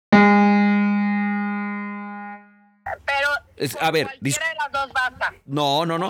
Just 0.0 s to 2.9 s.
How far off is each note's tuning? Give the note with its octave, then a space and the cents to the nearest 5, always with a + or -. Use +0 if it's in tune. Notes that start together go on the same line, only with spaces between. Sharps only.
G#3 -30